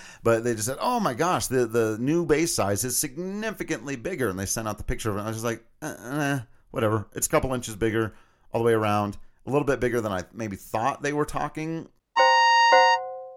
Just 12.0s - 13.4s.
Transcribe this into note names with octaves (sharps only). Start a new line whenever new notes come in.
C5 G5 A#5 C6
C5 F#5 C6